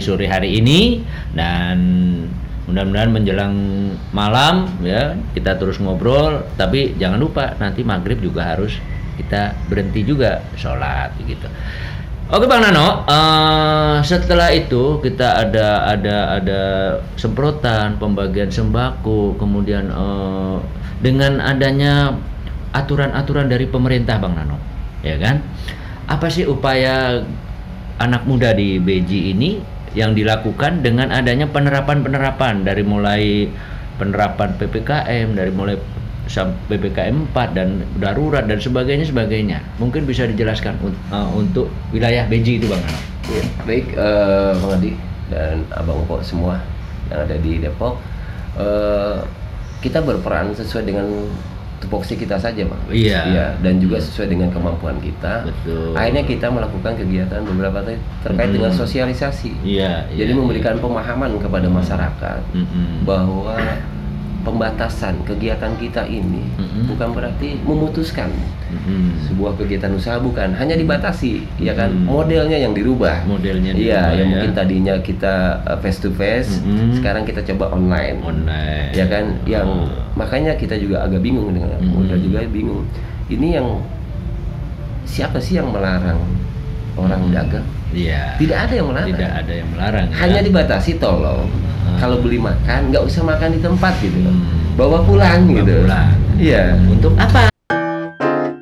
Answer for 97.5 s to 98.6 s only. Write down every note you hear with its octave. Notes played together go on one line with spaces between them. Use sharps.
E3 D5 G#5 G6
D3 C4 D#4 F4 G#4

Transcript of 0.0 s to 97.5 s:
sore hari ini dan mudah-mudahan menjelang malam ya kita terus ngobrol tapi jangan lupa nanti maghrib juga harus kita berhenti juga sholat gitu. Oke Bang Nano, eh, setelah itu kita ada ada ada semprotan, pembagian sembako, kemudian eh, dengan adanya aturan-aturan dari pemerintah Bang Nano, ya kan? Apa sih upaya anak muda di BJ ini yang dilakukan dengan adanya penerapan-penerapan dari mulai penerapan PPKM, dari mulai PPKM 4 dan darurat dan sebagainya sebagainya. Mungkin bisa dijelaskan uh, untuk wilayah BJ itu Bang Nano. Ya, baik eh, Bang Adi dan Abang Pok semua yang ada di Depok. eh, kita berperan sesuai dengan tupoksi kita saja, Bang. Iya. dan juga sesuai dengan kemampuan kita. Betul. Akhirnya kita melakukan kegiatan beberapa ter- terkait Hmm. dengan sosialisasi. Iya, Jadi iya, memberikan pemahaman kepada masyarakat Mm-mm. bahwa pembatasan kegiatan kita ini Mm-mm. bukan berarti memutuskan Mm-mm. sebuah kegiatan usaha bukan hanya dibatasi ya kan modelnya yang dirubah Modelnya iya yang ya. mungkin tadinya kita face to face sekarang kita coba online Online. ya kan yang Oh. makanya kita juga agak bingung dengan model juga bingung ini yang siapa sih yang melarang orang Mm-mm. dagang Iya. tidak ada yang melarang Tidak ada yang melarang. ya. hanya dibatasi tolong Hmm. kalau beli makan nggak usah makan di tempat gitu loh Hmm. bawa pulang Bawa gitu pulang. iya Untuk apa?